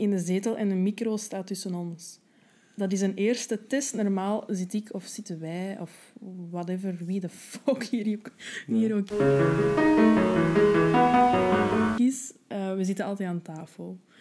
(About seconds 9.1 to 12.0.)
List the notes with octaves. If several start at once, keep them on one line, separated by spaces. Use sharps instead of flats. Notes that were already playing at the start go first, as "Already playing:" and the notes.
Already playing: G#3
C#3
E3
G#3
D#4
A3
F#2
E3
G#3
E3
B3
B3
F#2
G#2
A3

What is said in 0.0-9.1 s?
in de zetel en een micro staat tussen ons. Dat is een eerste test. Normaal zit ik of zitten wij of whatever, wie de fuck hier ook, hier ook